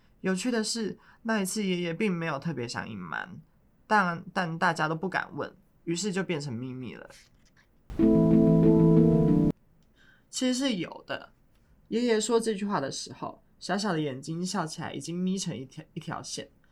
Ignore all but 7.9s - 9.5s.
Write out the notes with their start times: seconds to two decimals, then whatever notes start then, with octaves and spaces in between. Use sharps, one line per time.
7.99 A3 C4 E4
8.15 E3
8.31 A3 C4 E4
8.47 E3
8.63 A#3 E4 A4
8.80 E3
8.96 A#3 E4 A4
9.12 D3
9.28 G3 D4